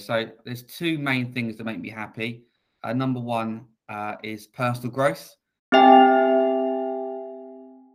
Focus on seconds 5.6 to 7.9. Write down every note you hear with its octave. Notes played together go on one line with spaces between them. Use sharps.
C4 G4 E5 G5 G#5